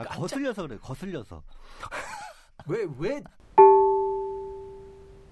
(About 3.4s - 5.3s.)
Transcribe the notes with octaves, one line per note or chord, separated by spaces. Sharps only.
G4 A5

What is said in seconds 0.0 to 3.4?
아, 거슬려서 그래, 거슬려서. 왜, 왜,